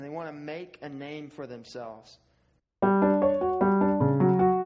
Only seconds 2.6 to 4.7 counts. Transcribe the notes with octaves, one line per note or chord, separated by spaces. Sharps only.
G3
D4
C#5
F#4
G3
D4
C#3
F#3
F#4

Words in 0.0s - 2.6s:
they want to make a name for themselves